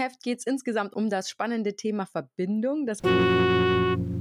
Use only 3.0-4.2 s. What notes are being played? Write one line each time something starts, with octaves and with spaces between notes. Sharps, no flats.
F#2 A#2 F3 F#4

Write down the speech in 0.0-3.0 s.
Heft geht es insgesamt um das spannende Thema Verbindung. Das